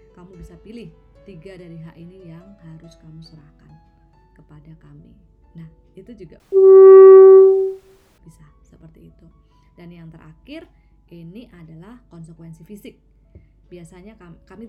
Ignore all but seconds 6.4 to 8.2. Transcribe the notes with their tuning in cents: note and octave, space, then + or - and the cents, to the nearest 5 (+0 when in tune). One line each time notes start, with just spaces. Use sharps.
G4 -40